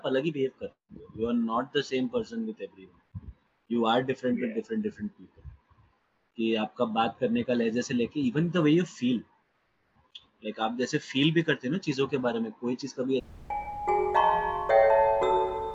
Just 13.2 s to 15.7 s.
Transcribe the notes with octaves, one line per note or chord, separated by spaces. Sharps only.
G#5
F#4 G#4 G#5
D#5 F5 A5 A#5 C6 C#6
A4 C#5 D#5 E5 F#5 G5
A5
F#4 A4 A5 E6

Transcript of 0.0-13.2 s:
अलग ही बिहेव करते हो. You are not the same person with everyone you are different with different different people कि आपका बात करने का लहजे से लेके even the way you feel like आप जैसे फील भी करते हो ना चीज़ों के बारे में कोई चीज़ कभी